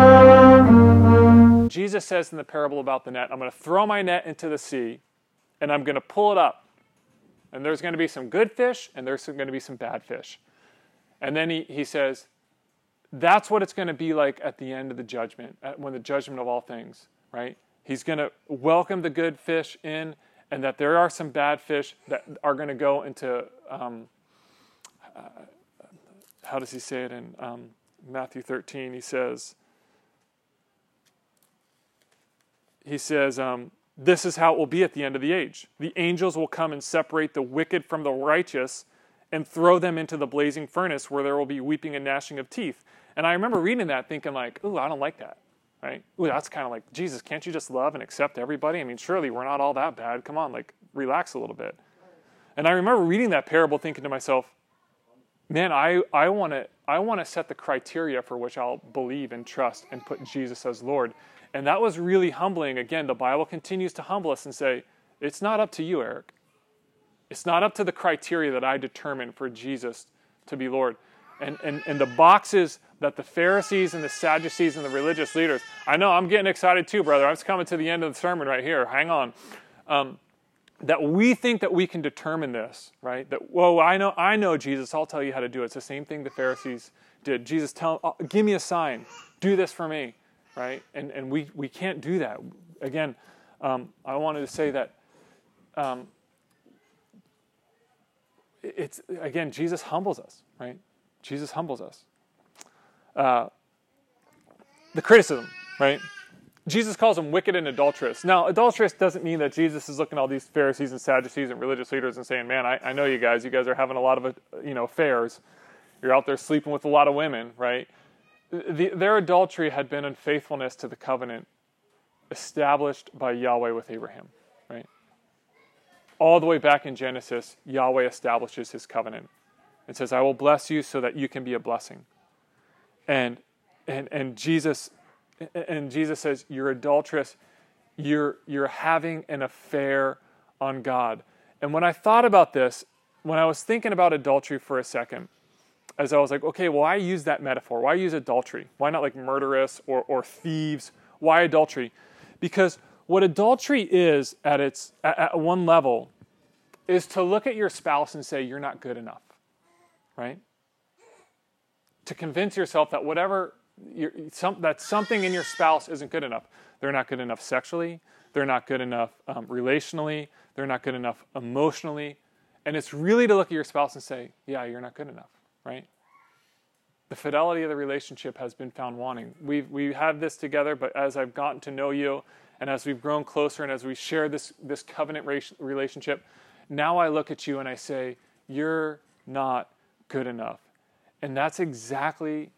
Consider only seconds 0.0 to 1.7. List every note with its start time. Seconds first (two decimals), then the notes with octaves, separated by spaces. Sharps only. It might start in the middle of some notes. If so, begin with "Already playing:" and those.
Already playing: G2 C4
0.67 G2 A#3
1.05 A#3